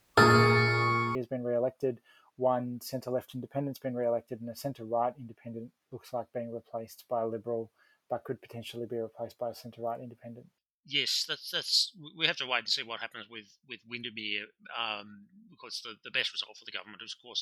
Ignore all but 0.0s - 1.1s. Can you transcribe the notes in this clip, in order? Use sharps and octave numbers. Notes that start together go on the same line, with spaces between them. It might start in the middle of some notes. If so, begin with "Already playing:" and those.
A#2 G#4 C#6 F6 A6